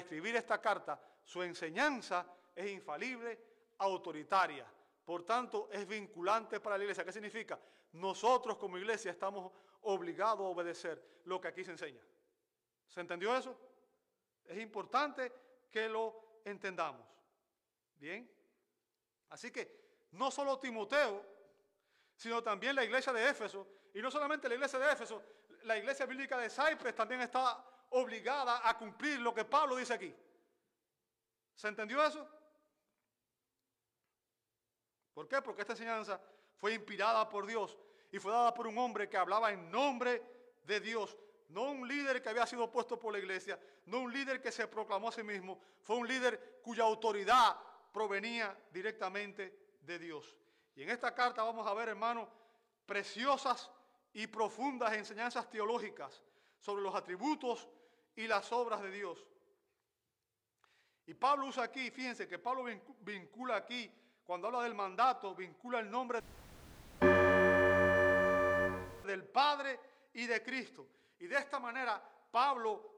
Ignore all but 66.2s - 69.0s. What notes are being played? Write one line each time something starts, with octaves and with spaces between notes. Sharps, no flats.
F#2 D5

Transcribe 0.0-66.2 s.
escribir esta carta, su enseñanza es infalible, autoritaria por tanto, es vinculante para la iglesia. ¿Qué significa? Nosotros como iglesia estamos obligados a obedecer lo que aquí se enseña. ¿Se entendió eso? Es importante que lo entendamos. Bien. Así que no solo Timoteo, sino también la iglesia de Éfeso, y no solamente la iglesia de Éfeso, la iglesia bíblica de Cypress también está obligada a cumplir lo que Pablo dice aquí. ¿Se entendió eso? ¿Por qué? Porque esta enseñanza fue inspirada por Dios y fue dada por un hombre que hablaba en nombre de Dios. No un líder que había sido puesto por la iglesia, no un líder que se proclamó a sí mismo, fue un líder cuya autoridad provenía directamente de Dios. Y en esta carta vamos a ver, hermanos, preciosas y profundas enseñanzas teológicas sobre los atributos y las obras de Dios. Y Pablo usa aquí, fíjense que Pablo vincula aquí, cuando habla del mandato, vincula el nombre